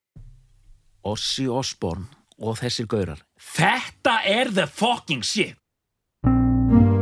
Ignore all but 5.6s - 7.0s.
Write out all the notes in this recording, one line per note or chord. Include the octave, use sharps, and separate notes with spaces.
A#1 C4
G2 A#3